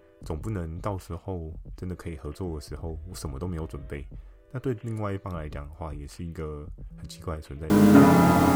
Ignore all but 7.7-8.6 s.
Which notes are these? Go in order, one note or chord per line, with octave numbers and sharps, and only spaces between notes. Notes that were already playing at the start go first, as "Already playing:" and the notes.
Already playing: G1 G2 D#3 G#3
F1 F2 C#3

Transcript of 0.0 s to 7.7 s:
总不能到时候真的可以合作的时候，我什么都没有准备。那对另外一方来讲的话，也是一个很奇怪的存在。